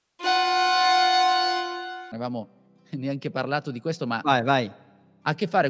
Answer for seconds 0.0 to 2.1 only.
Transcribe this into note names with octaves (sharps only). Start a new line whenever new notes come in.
F4 F#5